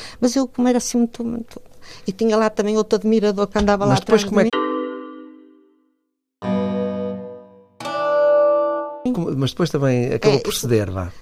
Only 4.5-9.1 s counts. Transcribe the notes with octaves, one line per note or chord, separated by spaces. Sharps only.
C4 D#4 G4 A4 B4 D6
G2 B2
E3 D4